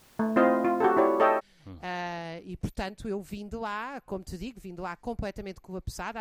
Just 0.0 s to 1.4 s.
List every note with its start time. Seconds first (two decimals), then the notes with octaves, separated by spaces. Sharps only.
0.19 A3
0.36 C4 E4 F4 C5 D#5 F5
0.65 F4
0.80 F#4 G4 A4
0.97 E4 G4 C#5 D5
1.20 A4 C#5 D#5 E5 G5 A5